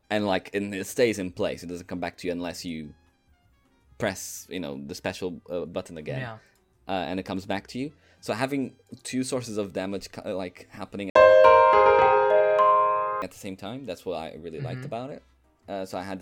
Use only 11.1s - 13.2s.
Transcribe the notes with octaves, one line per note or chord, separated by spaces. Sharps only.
C5 D#5
A#4 C6
G#4 C5
A#4
G#4 G5
D#5
C6